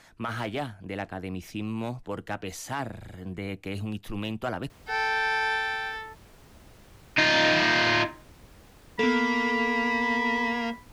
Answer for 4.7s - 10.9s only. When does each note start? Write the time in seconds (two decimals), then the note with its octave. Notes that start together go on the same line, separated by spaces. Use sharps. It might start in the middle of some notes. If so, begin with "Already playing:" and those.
4.89 A4 G5
7.18 D#4 F4
8.99 A#3 B3 A4 B5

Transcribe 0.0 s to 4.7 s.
más allá del academicismo, porque a pesar de que es un instrumento a la vez